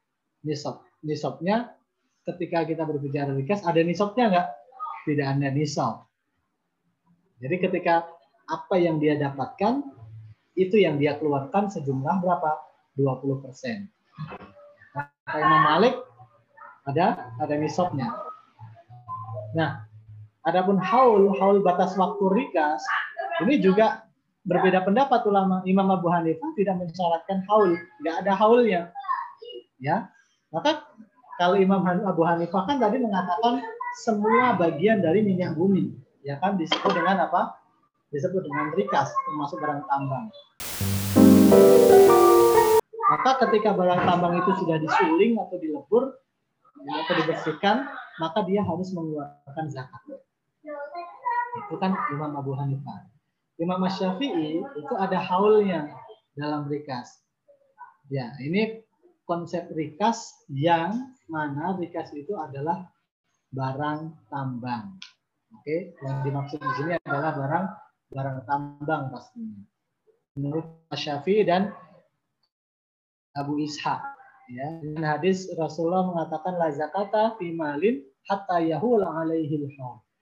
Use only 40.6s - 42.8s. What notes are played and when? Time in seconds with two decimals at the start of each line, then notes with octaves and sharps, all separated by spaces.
40.81 G2
41.16 G3 A3 C4 D#4
41.51 G4 A#4 B4 D5 E5
41.90 G4 F#5
42.07 F4 A#4 A#5 D6
42.55 A4 A#5